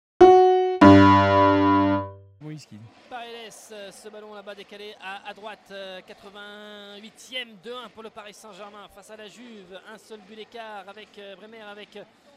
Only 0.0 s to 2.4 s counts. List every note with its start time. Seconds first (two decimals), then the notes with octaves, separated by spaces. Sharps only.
0.21 F#4
0.81 G2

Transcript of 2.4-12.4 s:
Moïskine. Paredes, euh, ce ballon là-bas décalé à, à droite, euh, 88e 2-1 pour le Paris Saint-Germain face à la Juve. Un seul but d'écart avec euh, Bremer, avec euh,